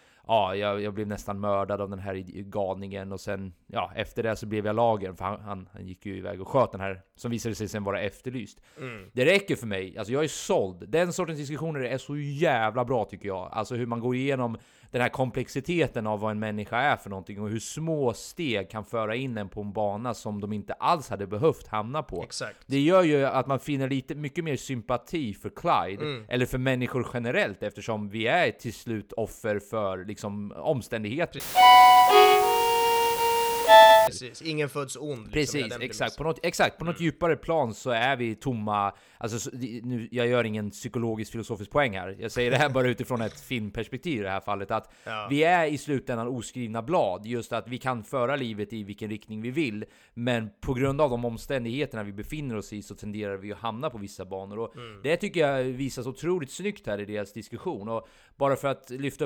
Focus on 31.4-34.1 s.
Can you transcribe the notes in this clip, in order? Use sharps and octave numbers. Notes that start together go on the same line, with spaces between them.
F#5 B5
F#4 G#4
A#4
A#4
E5 A5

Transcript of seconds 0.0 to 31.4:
Ja, jag, jag blev nästan mördad av den här galningen och sen, ja, efter det så blev jag lagen för han, han, han gick ju iväg och sköt den här som visade sig sen vara efterlyst. Det räcker för mig, alltså jag är såld. Den sortens diskussioner är så jävla bra tycker jag. Alltså hur man går igenom den här komplexiteten av vad en människa är för någonting och hur små steg kan föra in en på en bana som de inte alls hade behövt hamna på. Exakt. Det gör ju att man finner lite mycket mer sympati för Clyde, Mm. eller för människor generellt eftersom vi är till slut offer för liksom omständigheter.